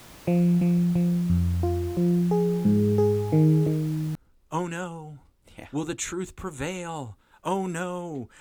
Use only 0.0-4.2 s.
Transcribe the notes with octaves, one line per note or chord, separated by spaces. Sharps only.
F3
F3
F3
F2
F4
F3
G#4
G#2
G#4
D#3
D#3